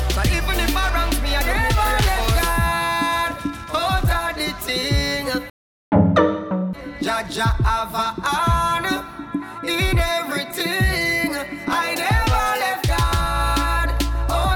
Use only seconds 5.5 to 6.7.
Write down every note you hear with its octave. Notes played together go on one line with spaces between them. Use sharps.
F2 G#2 F3 G3 G#3 C#4
D#4 A4 B4 D5 D6
F#3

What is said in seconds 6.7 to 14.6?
Jaja have a hand in everything. I never